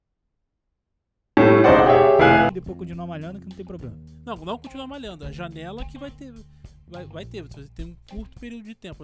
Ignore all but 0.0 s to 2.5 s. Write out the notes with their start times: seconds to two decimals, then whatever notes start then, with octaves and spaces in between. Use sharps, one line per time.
1.37 A2 G3 A3
1.64 E1 C#3 D#4 C5 D5 F#5
1.86 G4 G#4 C#5 E5
2.19 F1 E4 B4 F5 G#5 F#6